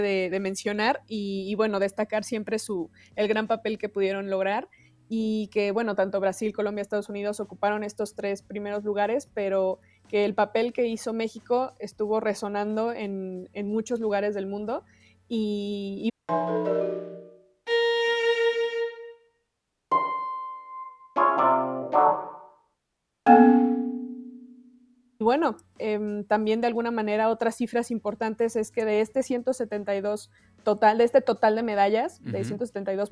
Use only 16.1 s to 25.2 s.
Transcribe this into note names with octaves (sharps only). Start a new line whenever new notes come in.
F3 D#4 B4 E5 G#5 C6
D#4 A4 B4
G4 A#4 D5 D#5
F#4
A#4
C6
C#4 E4 F4 G#4 C#5 G#5
C3 F4 D5 E5
D3 F#3 D4 D#4
A#3 B3 C#4 A4